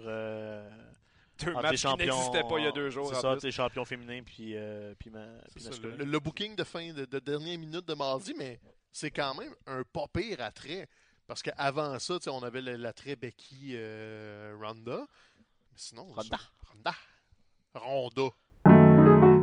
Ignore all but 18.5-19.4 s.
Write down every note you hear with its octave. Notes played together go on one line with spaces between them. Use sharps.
F#2 D#3 F#3 A3
D#4
G#4
F#4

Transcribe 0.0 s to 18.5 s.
Euh, deux matchs les qui champions. n'existaient pas il y a deux jours. C'est ça, les champions féminins puis, euh, puis, ma, C'est puis ça, masculins. le, booking de fin de, de dernière minute de mardi, mais c'est quand même un pas pire attrait. Parce qu'avant ça, tu sais, on avait le- l'attrait Becky euh, Ronda. Mais sinon. Ronda. Ronda. Ronda.